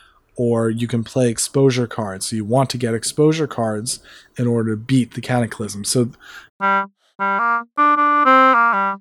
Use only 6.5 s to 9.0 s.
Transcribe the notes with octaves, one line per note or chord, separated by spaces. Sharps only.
G3
G3
A#3
D4
D4
C4
A#3
G3